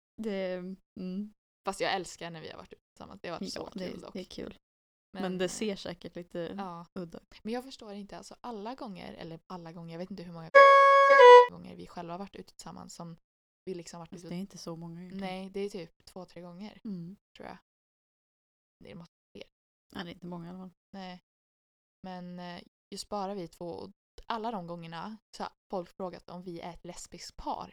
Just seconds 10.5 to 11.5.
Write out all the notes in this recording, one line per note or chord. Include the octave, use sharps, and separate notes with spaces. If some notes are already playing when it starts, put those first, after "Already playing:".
C#5
C#5
B4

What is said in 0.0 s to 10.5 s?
det, mm, Fast jag älskar när vi har varit ute tillsammans. Det har varit så ja, det, kul dock. det är kul. Men, det ser säkert lite Ja. udda ut. Men jag förstår inte, alltså alla gånger, eller alla gånger, jag vet inte hur många